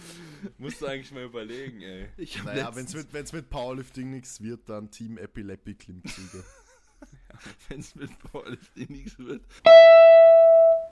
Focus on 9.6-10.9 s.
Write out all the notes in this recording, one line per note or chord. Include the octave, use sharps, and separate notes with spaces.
E5